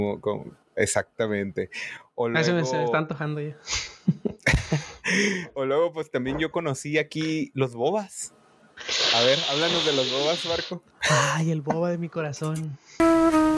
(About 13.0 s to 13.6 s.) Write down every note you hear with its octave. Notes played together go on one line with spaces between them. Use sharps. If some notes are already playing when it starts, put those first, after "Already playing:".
Already playing: E4
D#4